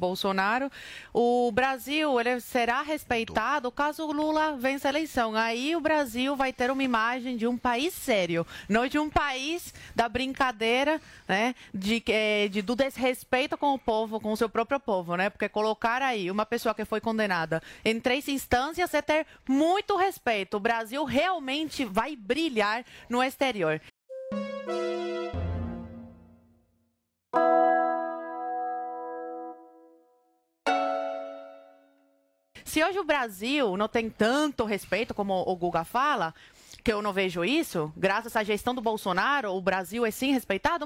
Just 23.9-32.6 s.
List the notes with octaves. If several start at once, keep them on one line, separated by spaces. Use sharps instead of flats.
C5
G#3 C#5
F4 B4 E5 F5
A1 F2 G#2 F3
A#3
B3 E4
C#4 E5 F#5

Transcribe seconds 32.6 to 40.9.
Se hoje o Brasil não tem tanto respeito como o Guga fala, que eu não vejo isso, graças à gestão do Bolsonaro, o Brasil é sim respeitado,